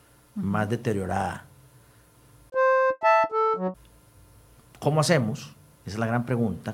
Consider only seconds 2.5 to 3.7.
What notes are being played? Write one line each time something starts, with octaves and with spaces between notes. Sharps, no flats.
C5
E5 A5
A4
F#3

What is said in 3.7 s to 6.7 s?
¿Cómo hacemos? Esa es la gran pregunta.